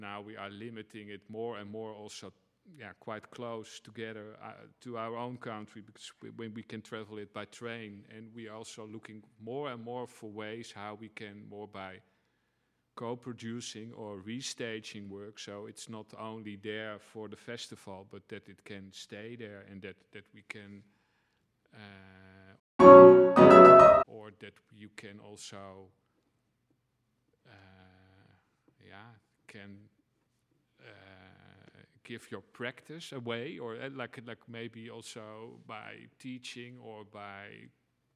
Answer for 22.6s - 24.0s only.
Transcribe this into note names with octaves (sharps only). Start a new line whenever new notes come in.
B2 F#3 C#4 C#5 C#6
C#3 F#3 B3 D#5 D#6
E5 E6
E5 E6
D#5 D#6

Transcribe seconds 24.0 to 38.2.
or that you can also, uh, yeah, can uh, give your practice away, or uh, like like maybe also by teaching or by